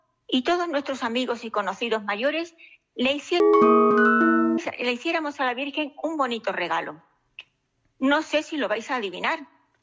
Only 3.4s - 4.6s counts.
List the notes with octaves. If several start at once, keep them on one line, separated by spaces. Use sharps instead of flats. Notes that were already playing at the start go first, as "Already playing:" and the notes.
Already playing: E4 G#4
C#6
A#3 D#6
A#3
F#6
E6
E4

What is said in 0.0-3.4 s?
y todos nuestros amigos y conocidos mayores le,